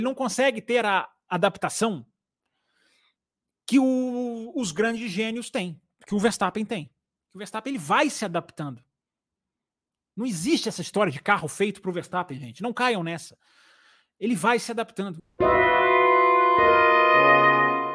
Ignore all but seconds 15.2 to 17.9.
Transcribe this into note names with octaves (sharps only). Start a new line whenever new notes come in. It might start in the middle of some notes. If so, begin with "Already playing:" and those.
F4 F#4 B4 D#5 E5
A#4 D#5
C#3 B3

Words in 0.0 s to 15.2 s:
Ele não consegue ter a adaptação que o, os grandes gênios têm, que o Verstappen tem. O Verstappen ele vai se adaptando. Não existe essa história de carro feito para o Verstappen, gente. Não caiam nessa. Ele vai se adaptando.